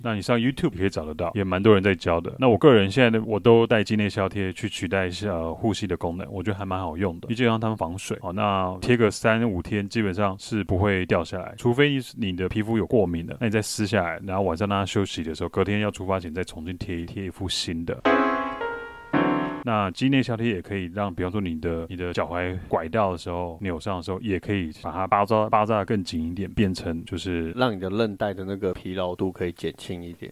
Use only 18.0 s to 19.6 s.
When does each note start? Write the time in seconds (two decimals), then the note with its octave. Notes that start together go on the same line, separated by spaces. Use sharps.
18.05 C4 C#4 E4 G#4 B4 F#5
18.61 A#4
19.13 D3 E3 F#3 C4